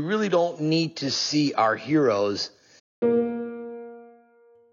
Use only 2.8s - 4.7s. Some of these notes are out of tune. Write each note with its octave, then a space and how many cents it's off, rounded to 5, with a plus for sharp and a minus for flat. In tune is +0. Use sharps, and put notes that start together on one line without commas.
A#3 +15